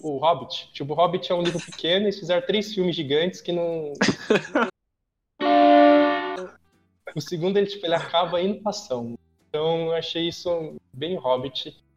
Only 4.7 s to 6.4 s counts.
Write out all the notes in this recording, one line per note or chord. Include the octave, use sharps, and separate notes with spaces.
D4 F#4 F5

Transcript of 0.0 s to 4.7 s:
o Hobbit. Tipo, o Hobbit é um livro pequeno, eles fizeram três filmes gigantes que não.